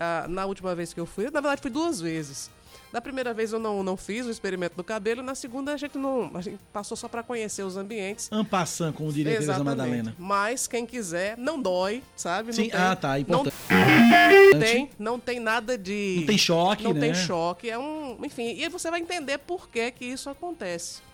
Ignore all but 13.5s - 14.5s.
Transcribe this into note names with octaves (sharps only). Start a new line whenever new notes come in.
F#2
C3 D#4
A#3
D#4 F5
G4